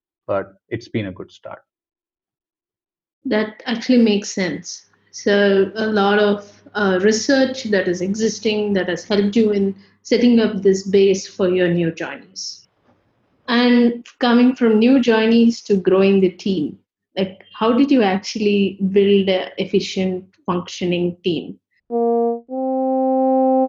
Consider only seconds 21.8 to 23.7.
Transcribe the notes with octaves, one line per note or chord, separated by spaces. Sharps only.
A#3
C4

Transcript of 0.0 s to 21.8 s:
but it's been a good start. That actually makes sense so a lot of uh, research that is existing that has helped you in setting up this base for your new joinees. And coming from new joinees to growing the team, like how did you actually build an efficient functioning team?